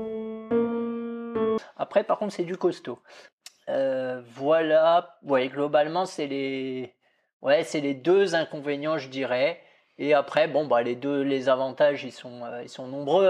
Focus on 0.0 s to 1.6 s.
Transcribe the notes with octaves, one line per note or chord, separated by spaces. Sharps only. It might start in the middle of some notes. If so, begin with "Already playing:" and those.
Already playing: A3
A#3
A3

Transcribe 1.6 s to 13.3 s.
Après, par contre, c'est du costaud. Euh, voilà. Ouais, globalement, c'est les, ouais, c'est les deux inconvénients, je dirais. Et après, bon, bah, les deux, les avantages, ils sont, euh, ils sont nombreux.